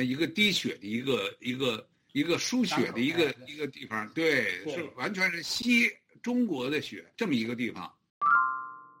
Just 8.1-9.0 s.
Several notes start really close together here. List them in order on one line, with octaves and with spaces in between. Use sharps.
D6 E6 F6 C6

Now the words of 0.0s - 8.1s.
一个滴血的一个一个一个输血的一个一个地方。对，是完全是吸中国的血这么一个地方。